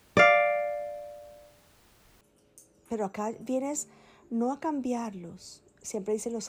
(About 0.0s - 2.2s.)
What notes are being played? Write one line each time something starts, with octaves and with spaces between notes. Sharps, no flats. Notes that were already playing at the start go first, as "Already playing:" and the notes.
D5 F5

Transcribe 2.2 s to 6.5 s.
Pero acá vienes no a cambiarlos. Siempre dicen los